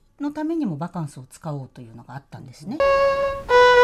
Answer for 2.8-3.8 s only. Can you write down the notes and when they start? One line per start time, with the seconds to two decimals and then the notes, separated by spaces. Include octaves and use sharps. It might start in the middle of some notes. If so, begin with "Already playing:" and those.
Already playing: C#5
3.51 B4